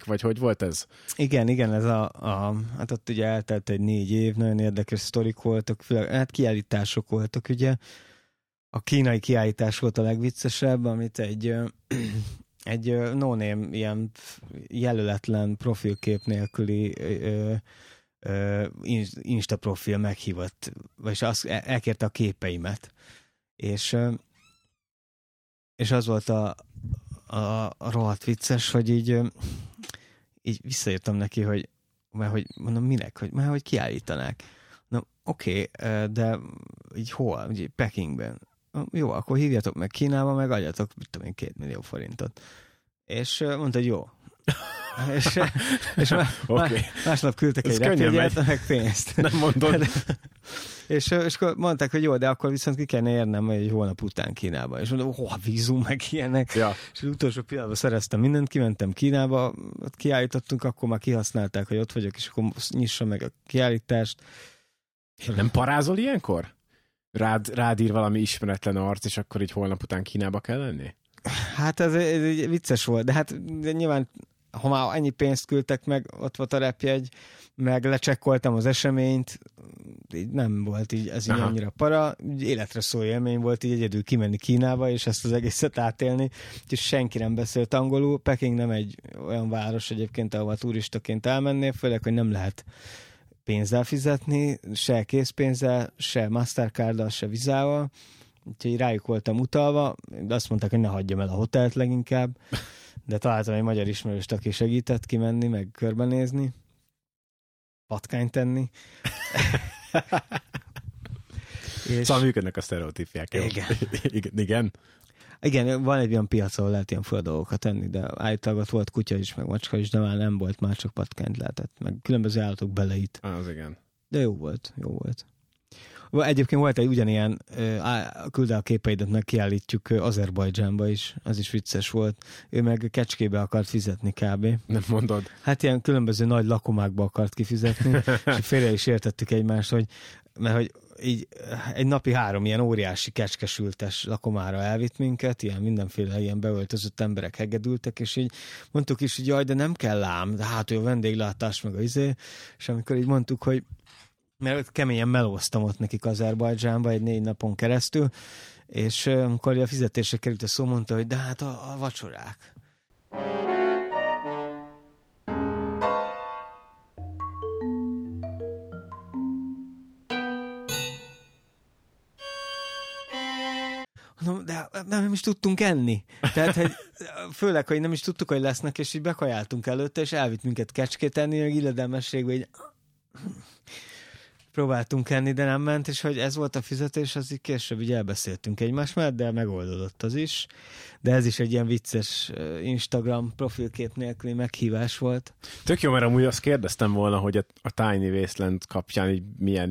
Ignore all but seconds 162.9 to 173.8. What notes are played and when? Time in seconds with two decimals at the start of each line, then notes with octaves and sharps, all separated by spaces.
163.12 G#2 C#3 G3
163.44 A3 C4 C#4 F4 F#4
163.91 B1 D5 D#5 A#5
164.23 D3
165.28 D#1 F#2 G#3
165.81 B4 C5 D#5 F5 A5 C#6
166.98 F2
167.20 C#6
167.42 A4
167.61 B3
168.05 F#2
168.23 E5
168.40 A#4
168.72 F3
168.92 C6
169.14 C4
170.10 B3 G5
170.69 B4 A5 A#5
172.20 C#5 G6
173.09 C4 B5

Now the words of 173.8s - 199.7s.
Mondom, de nem is tudtunk enni. Tehát, hogy főleg, hogy nem is tudtuk, hogy lesznek, és így bekajáltunk előtte, és elvitt minket kecskét enni, meg illedemességbe, így próbáltunk enni, de nem ment, és hogy ez volt a fizetés, az így később így elbeszéltünk egymás mellett, de megoldódott az is. De ez is egy ilyen vicces Instagram profilkép nélküli meghívás volt. Tök jó, mert amúgy azt kérdeztem volna, hogy a, a Tiny Wasteland kapcsán így milyen